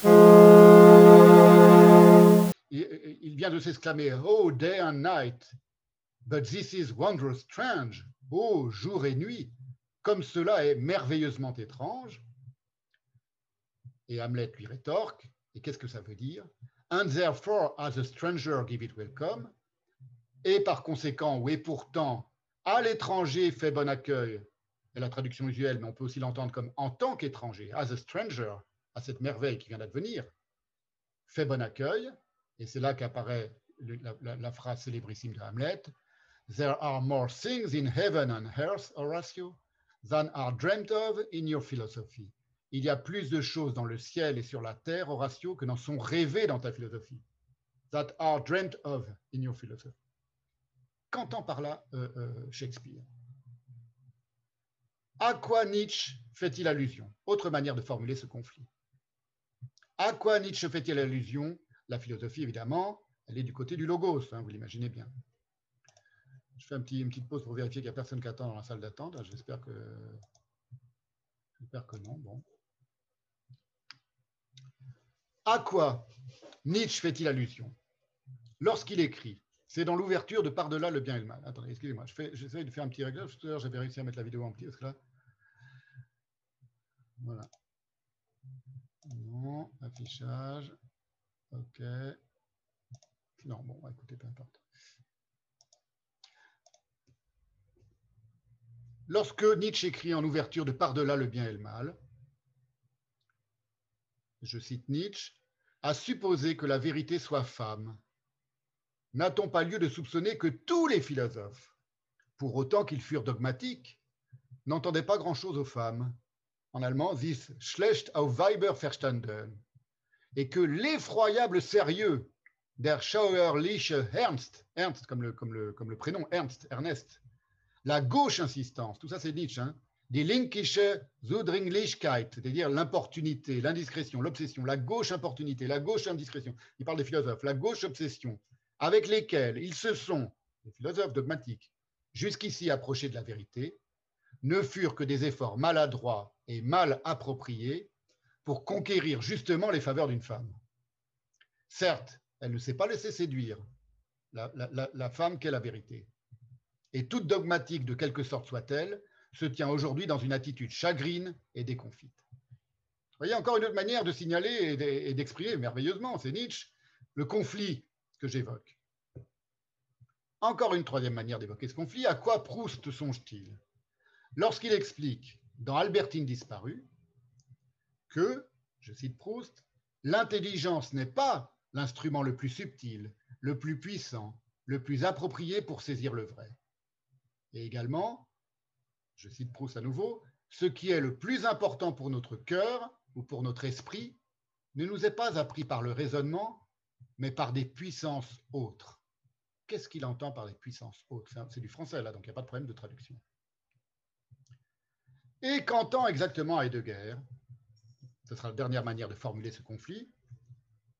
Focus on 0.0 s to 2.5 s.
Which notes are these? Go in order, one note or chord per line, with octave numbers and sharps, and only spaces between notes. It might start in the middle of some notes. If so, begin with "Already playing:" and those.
F3 G#3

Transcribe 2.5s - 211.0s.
il, vient de s'exclamer Oh, day and night, But this is wondrous strange. Oh, jour et nuit, comme cela est merveilleusement étrange. Et Hamlet lui rétorque, et qu'est-ce que ça veut dire? And therefore, as a stranger give it welcome. Et par conséquent, ou et pourtant, à l'étranger fait bon accueil, est la traduction usuelle, mais on peut aussi l'entendre comme en tant qu'étranger, as a stranger, à cette merveille qui vient d'advenir, fait bon accueil. Et c'est là qu'apparaît la, la, la, phrase célébrissime de Hamlet There are more things in heaven and earth, Horatio, than are dreamt of in your philosophy. Il y a plus de choses dans le ciel et sur la terre, Horatio, que n'en sont rêvées dans ta philosophie. That are dreamt of in your philosophy. Qu'entend par là euh, euh, Shakespeare? À quoi Nietzsche fait-il allusion? Autre manière de formuler ce conflit. À quoi Nietzsche fait-il allusion? La philosophie, évidemment, elle est du côté du logos, hein, vous l'imaginez bien. Je fais une petite pause pour vérifier qu'il n'y a personne qui attend dans la salle d'attente. J'espère que. J'espère que non. Bon. À quoi Nietzsche fait-il allusion? Lorsqu'il écrit, c'est dans l'ouverture de Par-delà le bien et le mal. Attendez, excusez-moi, j'essaie de faire un petit réglage. Tout à l'heure, j'avais réussi à mettre la vidéo en petit. Là. Voilà. Non, affichage. OK. Non, bon, écoutez, peu importe. Lorsque Nietzsche écrit en ouverture de Par-delà le bien et le mal, je cite Nietzsche, à supposer que la vérité soit femme, n'a-t-on pas lieu de soupçonner que tous les philosophes, pour autant qu'ils furent dogmatiques, n'entendaient pas grand-chose aux femmes En allemand, this schlecht auf Weiber verstanden, et que l'effroyable sérieux der schauerliche Ernst, Ernst comme le, comme le, comme le prénom Ernst, Ernest, la gauche insistance, tout ça c'est Nietzsche, hein, linkische Zudringlichkeit, c'est-à-dire l'importunité, l'indiscrétion, l'obsession, la gauche importunité, la gauche indiscrétion. Il parle des philosophes, la gauche obsession, avec lesquels ils se sont, les philosophes dogmatiques, jusqu'ici approchés de la vérité, ne furent que des efforts maladroits et mal appropriés pour conquérir justement les faveurs d'une femme. Certes, elle ne s'est pas laissée séduire, la femme qu'est la vérité et toute dogmatique de quelque sorte soit-elle, se tient aujourd'hui dans une attitude chagrine et déconfite. Vous voyez encore une autre manière de signaler et d'exprimer merveilleusement, c'est Nietzsche, le conflit que j'évoque. Encore une troisième manière d'évoquer ce conflit, à quoi Proust songe-t-il? Lorsqu'il explique dans Albertine disparue que, je cite Proust, l'intelligence n'est pas l'instrument le plus subtil, le plus puissant, le plus approprié pour saisir le vrai. Et également, je cite Proust à nouveau, ce qui est le plus important pour notre cœur ou pour notre esprit ne nous est pas appris par le raisonnement, mais par des puissances autres. Qu'est-ce qu'il entend par des puissances autres? C'est du français là, donc il n'y a pas de problème de traduction. Et qu'entend exactement Heidegger? Ce sera la dernière manière de formuler ce conflit.